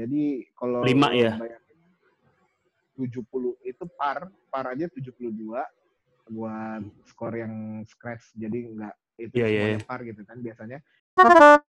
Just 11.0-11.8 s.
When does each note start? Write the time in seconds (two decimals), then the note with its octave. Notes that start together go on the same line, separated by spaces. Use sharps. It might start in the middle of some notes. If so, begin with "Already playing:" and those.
11.18 F#4
11.23 A#3
11.29 F4
11.34 E4
11.40 D4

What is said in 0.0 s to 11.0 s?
Jadi kalau Lima lo ya? bayangin 70 itu par, par aja 72 buat skor yang scratch. Jadi enggak itu Iya, iya, semuanya par gitu kan biasanya.